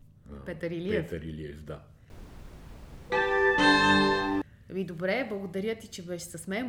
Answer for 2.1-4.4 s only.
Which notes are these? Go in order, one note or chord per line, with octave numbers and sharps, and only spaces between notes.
G4 B4 A5
G2 D3 C5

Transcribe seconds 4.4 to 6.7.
Ви добре, благодаря ти, че беше с мен.